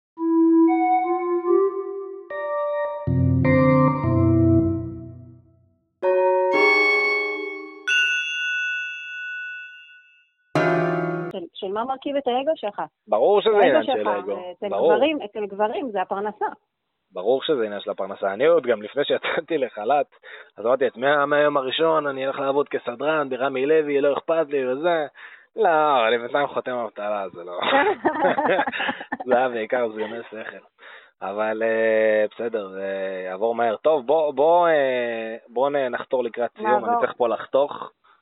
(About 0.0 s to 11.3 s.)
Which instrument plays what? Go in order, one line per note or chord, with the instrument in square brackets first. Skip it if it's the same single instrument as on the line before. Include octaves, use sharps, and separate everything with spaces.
[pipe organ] E4
F#5
F4
G4
[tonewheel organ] D5 A#5
F#2 C3 F3
D3 C4 C5 A#5 C6 D6
F#2 B2 E4
[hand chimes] F#4 C#5 A#5
[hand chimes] D#4 G4 G#4 [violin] C#6
[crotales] F#6 E7 F7
[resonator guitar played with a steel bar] E3 F#3 D#4 F4 G4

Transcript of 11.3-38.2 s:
של מה מרכיב את האגו שלך. ברור שזה עניין של אגו, ברור. אצל גברים זה הפרנסה. ברור שזה עניין של הפרנסה. אני עוד גם לפני שיצאתי לחל"ת, אז אמרתי לעצמי, מהיום הראשון אני הולך לעבוד כסדרן ברמי לוי, לא אכפת לי וזה. לא, אני בינתיים חותם אבטלה, זה לא. זה היה בעיקר זיוני שכל. אבל uh, בסדר, זה יעבור מהר. טוב, בוא, בוא, uh, בוא נחתור לקראת סיום, אני צריך פה לחתוך.